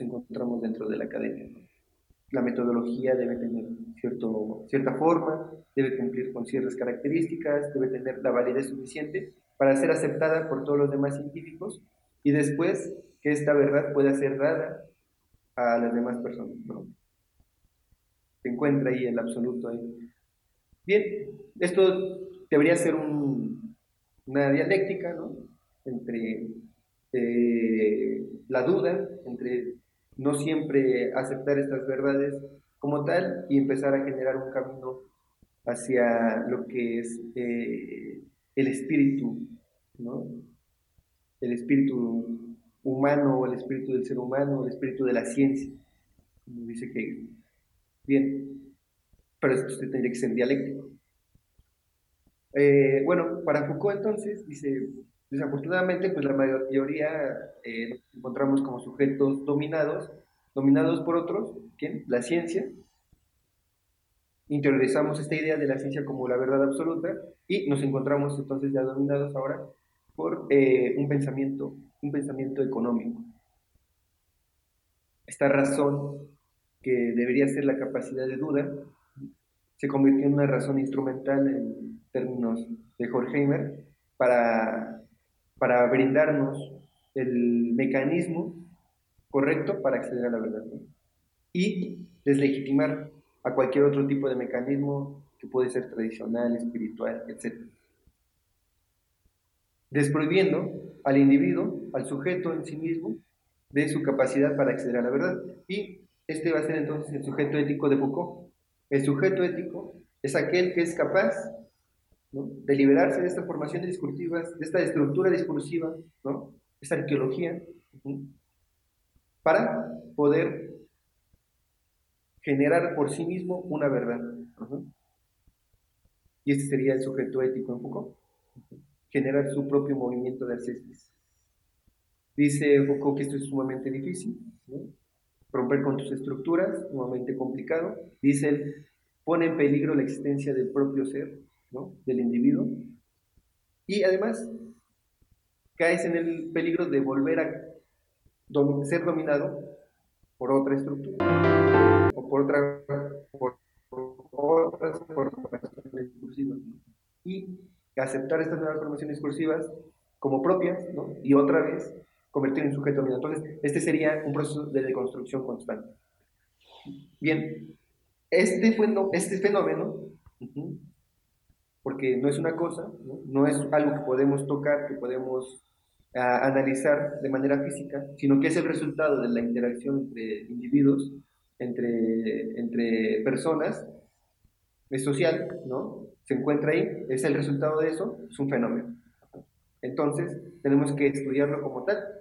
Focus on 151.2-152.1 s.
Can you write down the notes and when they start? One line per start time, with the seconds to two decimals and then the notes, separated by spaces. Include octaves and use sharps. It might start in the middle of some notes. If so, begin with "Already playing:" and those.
Already playing: G2 C4 D4 E4 F4
151.29 E3
151.44 E4 G4
151.67 G4
151.74 G2 F4 A4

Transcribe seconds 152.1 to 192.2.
o por, otra, por, otras formaciones. Y aceptar estas nuevas formaciones discursivas como propias y otra vez convertir en sujeto dominado. Entonces, este sería un proceso de deconstrucción constante. Bien, este, este fenómeno, porque no es una cosa, ¿no? es algo que podemos tocar, que podemos ah, analizar de manera física, sino que es el resultado de la interacción entre individuos, entre, entre personas, es social, ¿no? Se encuentra ahí, es el resultado de eso, es un fenómeno. Entonces, tenemos que estudiarlo como tal,